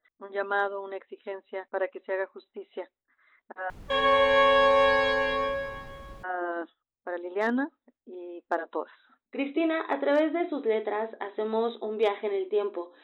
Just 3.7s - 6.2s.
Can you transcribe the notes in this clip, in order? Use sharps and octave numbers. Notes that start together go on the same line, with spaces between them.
C4 A4 C#5